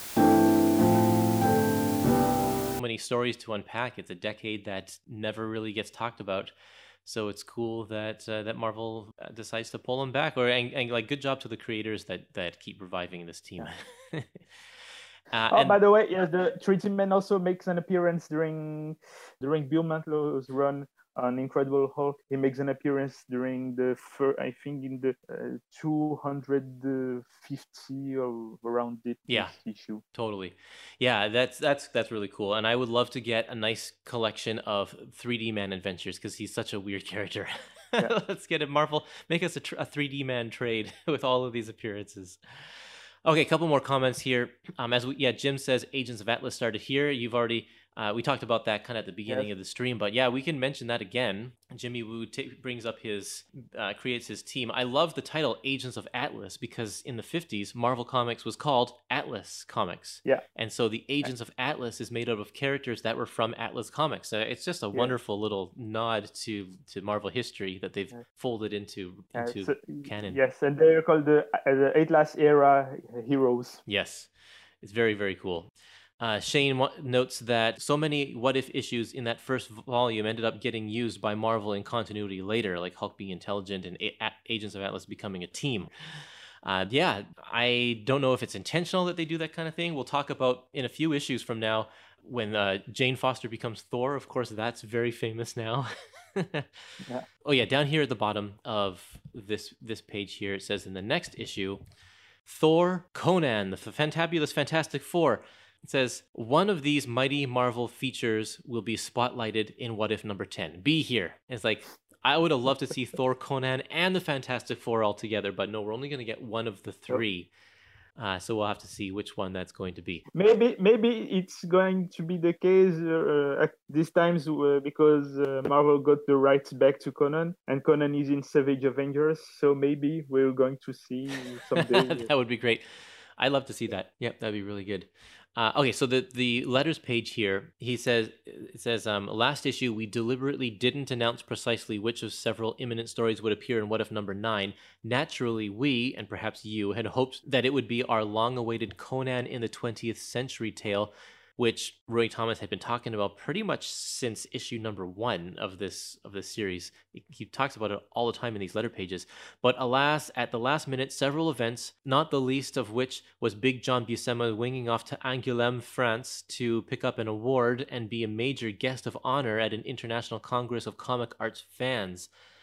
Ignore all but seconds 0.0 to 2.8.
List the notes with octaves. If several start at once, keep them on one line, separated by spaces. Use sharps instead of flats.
G2 E3 A3 C4 G5
A2 F3 C4
G2 D3 A3 C4 G5
C2 C3 G3 B3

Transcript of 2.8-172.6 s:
many stories to unpack. It's a decade that never really gets talked about. So it's cool that uh, that Marvel uh, decides to pull them back, or and, and, like good job to the creators that that keep reviving this team. Yeah. uh, oh, and... by the way, yeah, the Three Team Men also makes an appearance during during Bill Mantlo's run on Incredible Hulk. He makes an appearance during the fir- I think in the uh, 250 or around it yeah, issue. Totally. Yeah, that's that's that's really cool. And I would love to get a nice collection of 3D Man adventures because he's such a weird character. Yeah. Let's get it, Marvel. Make us a, tr- a 3D Man trade with all of these appearances. Okay, a couple more comments here. Um, as we, yeah, Jim says Agents of Atlas started here. You've already uh, we talked about that kind of at the beginning yes. of the stream, but yeah, we can mention that again. Jimmy Woo t- brings up his, uh, creates his team. I love the title Agents of Atlas because in the 50s, Marvel Comics was called Atlas Comics. Yeah. And so the Agents of Atlas is made up of characters that were from Atlas Comics. Uh, it's just a yeah. wonderful little nod to, to Marvel history that they've yeah. folded into, into so, canon. Yes, and they're called the, uh, the Atlas era heroes. Yes. It's very, very cool. Uh, Shane w- notes that so many what if issues in that first volume ended up getting used by Marvel in continuity later, like Hulk being intelligent and A- Agents of Atlas becoming a team. Uh, yeah, I don't know if it's intentional that they do that kind of thing. We'll talk about in a few issues from now when uh, Jane Foster becomes Thor. Of course, that's very famous now. yeah. Oh yeah, down here at the bottom of this this page here, it says in the next issue, Thor, Conan, the Fantabulous Fantastic Four it says, one of these mighty Marvel features will be spotlighted in What If number 10. Be here. it's like, I would have loved to see Thor, Conan, and the Fantastic Four all together, but no, we're only going to get one of the three. Uh, so we'll have to see which one that's going to be. Maybe maybe it's going to be the case uh, at these times uh, because uh, Marvel got the rights back to Conan, and Conan is in Savage Avengers. So maybe we're going to see someday. that would be great. I'd love to see that. Yep, that'd be really good. Uh, okay, so the the letters page here, he says it says um, last issue we deliberately didn't announce precisely which of several imminent stories would appear in What If number nine. Naturally, we and perhaps you had hoped that it would be our long-awaited Conan in the 20th century tale which Roy Thomas had been talking about pretty much since issue number one of this of this series. He talks about it all the time in these letter pages. But alas, at the last minute, several events, not the least of which was Big John Buscema winging off to Angoulême, France, to pick up an award and be a major guest of honor at an international congress of comic arts fans.